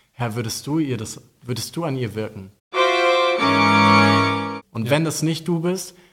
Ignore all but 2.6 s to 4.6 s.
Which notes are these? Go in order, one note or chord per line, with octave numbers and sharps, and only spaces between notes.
F4 F#4 C5 E5 D6
G#2 E3 C#4 A#4 D6 C#7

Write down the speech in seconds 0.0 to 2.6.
Herr, würdest du ihr das, würdest du an ihr wirken?